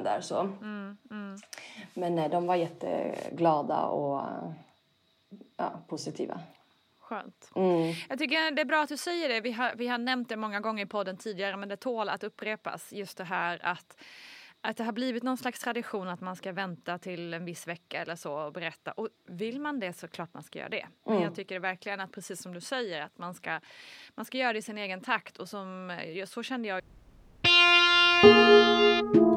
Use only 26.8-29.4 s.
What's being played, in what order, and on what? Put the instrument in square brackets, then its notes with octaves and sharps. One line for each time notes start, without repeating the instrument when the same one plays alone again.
[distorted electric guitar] F4
[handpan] A#3 [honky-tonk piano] G#4
[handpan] A3 E4 F4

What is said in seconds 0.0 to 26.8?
där så. Men nej, de var jätteglada och ja, positiva. Skönt. Mm. Jag tycker det är bra att du säger det. Vi har, vi har nämnt det många gånger i podden tidigare men det tål att upprepas. Just det här att, att det har blivit någon slags tradition att man ska vänta till en viss vecka eller så och berätta. Och vill man det så klart man ska göra det. Men jag tycker verkligen att precis som du säger att man ska, man ska göra det i sin egen takt. Och som, så kände jag